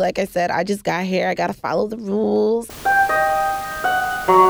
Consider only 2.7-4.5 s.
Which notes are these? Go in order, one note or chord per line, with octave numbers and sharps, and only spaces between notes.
G5
D#5
F#5
F#3